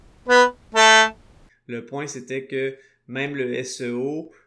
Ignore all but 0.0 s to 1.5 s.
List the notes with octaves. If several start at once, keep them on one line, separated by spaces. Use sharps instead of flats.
B3 B4
A3 A4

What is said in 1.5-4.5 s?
Le point c'était que même le SEO